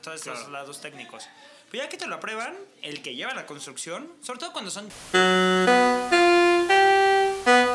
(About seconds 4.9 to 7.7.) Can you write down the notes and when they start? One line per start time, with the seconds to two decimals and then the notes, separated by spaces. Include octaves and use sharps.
5.14 F#3
5.67 B3
6.12 F4
6.70 G4
7.47 B3